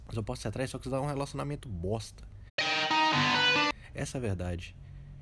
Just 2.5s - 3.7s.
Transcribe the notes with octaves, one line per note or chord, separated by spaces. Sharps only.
D#5 G5
D#4
D3 B3
B4
D4